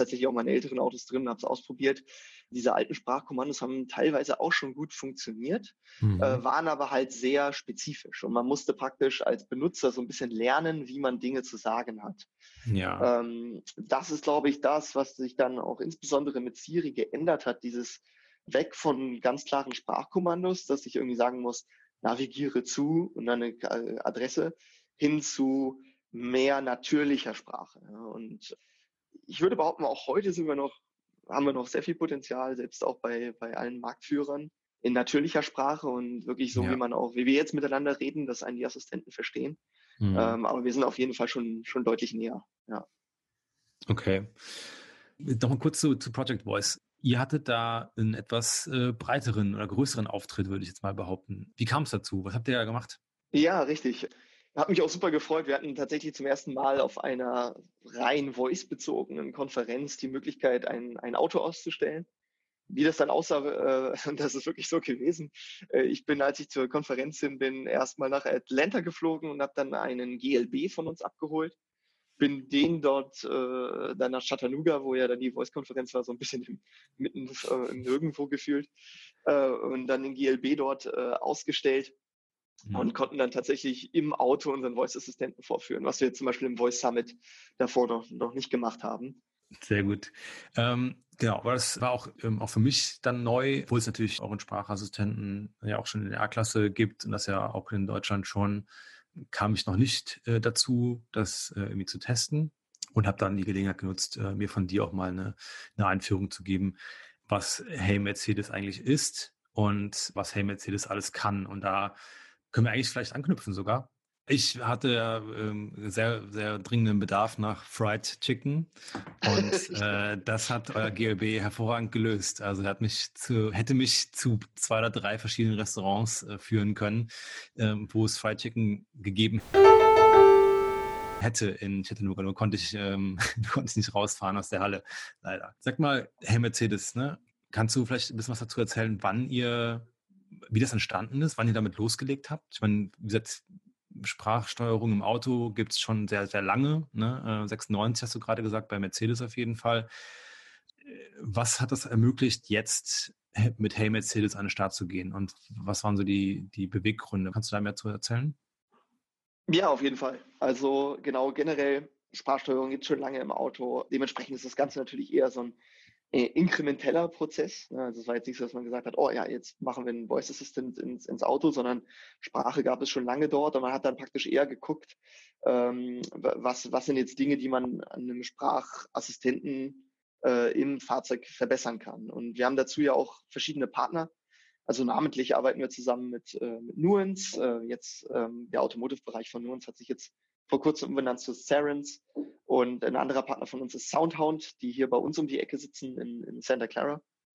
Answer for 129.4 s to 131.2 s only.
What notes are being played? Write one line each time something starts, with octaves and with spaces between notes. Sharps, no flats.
G4
A4
A4
A4
G4